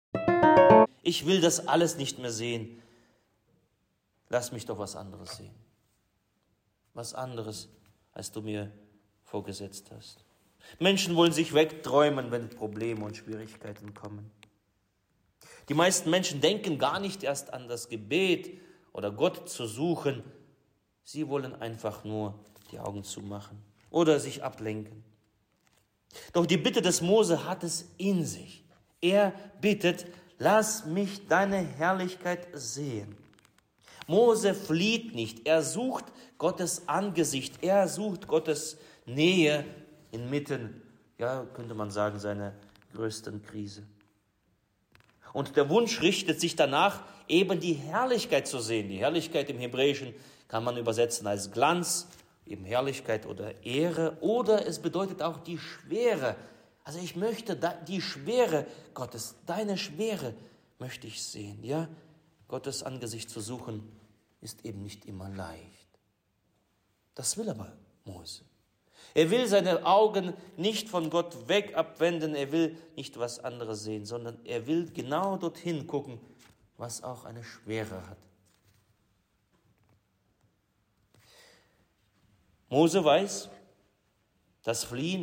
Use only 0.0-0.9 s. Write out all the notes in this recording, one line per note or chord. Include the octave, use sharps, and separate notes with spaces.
E5
F4
D#4
C#5
A3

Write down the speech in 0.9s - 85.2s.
Ich will das alles nicht mehr sehen. Lass mich doch was anderes sehen. Was anderes, als du mir vorgesetzt hast. Menschen wollen sich wegträumen, wenn Probleme und Schwierigkeiten kommen. Die meisten Menschen denken gar nicht erst an das Gebet oder Gott zu suchen. Sie wollen einfach nur die Augen zumachen oder sich ablenken. Doch die Bitte des Mose hat es in sich. Er bittet, lass mich deine Herrlichkeit sehen. Mose flieht nicht, er sucht Gottes Angesicht, er sucht Gottes Nähe inmitten, ja, könnte man sagen, seiner größten Krise. Und der Wunsch richtet sich danach, eben die Herrlichkeit zu sehen. Die Herrlichkeit im Hebräischen kann man übersetzen als Glanz, eben Herrlichkeit oder Ehre, oder es bedeutet auch die Schwere. Also ich möchte die Schwere Gottes, deine Schwere möchte ich sehen. Ja, Gottes Angesicht zu suchen ist eben nicht immer leicht. Das will aber Mose. Er will seine Augen nicht von Gott weg abwenden, er will nicht was anderes sehen, sondern er will genau dorthin gucken, was auch eine Schwere hat. Mose weiß, das Fliehen,